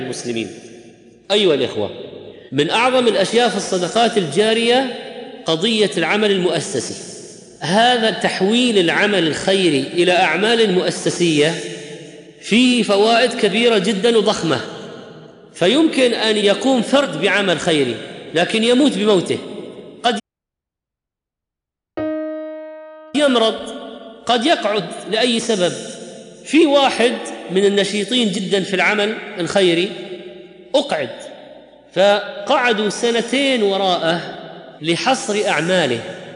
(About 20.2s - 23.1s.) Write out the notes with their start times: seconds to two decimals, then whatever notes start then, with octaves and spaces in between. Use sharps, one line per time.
21.97 D#4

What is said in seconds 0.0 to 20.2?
المسلمين. أيها الإخوة من أعظم الأشياء في الصدقات الجارية قضية العمل المؤسسي. هذا تحويل العمل الخيري إلى أعمال مؤسسية فيه فوائد كبيرة جدا وضخمة. فيمكن أن يقوم فرد بعمل خيري لكن يموت بموته. قد